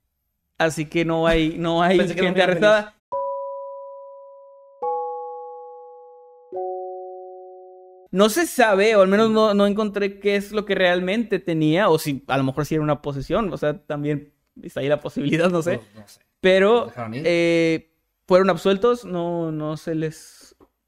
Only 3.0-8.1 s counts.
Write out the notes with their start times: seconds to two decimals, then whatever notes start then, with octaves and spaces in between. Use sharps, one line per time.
3.12 C#5 B5
4.82 B4 G#5 C#6
6.52 F#4 C#5 F#5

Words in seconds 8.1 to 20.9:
No se sabe, o al menos no, no encontré qué es lo que realmente tenía, o si a lo mejor si era una posesión, o sea, también está ahí la posibilidad, no sé. No sé. Pero eh, fueron absueltos, no, no se les